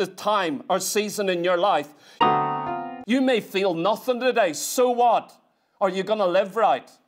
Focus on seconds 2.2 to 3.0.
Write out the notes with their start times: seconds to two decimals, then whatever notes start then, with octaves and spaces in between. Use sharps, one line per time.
2.21 D3 A3 B3 C4 F#4 A#5 D#6
2.67 F4